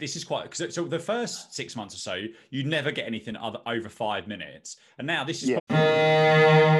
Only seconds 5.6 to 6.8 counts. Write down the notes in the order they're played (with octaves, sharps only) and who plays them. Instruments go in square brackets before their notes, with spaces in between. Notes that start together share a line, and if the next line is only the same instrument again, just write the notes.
[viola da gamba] D#3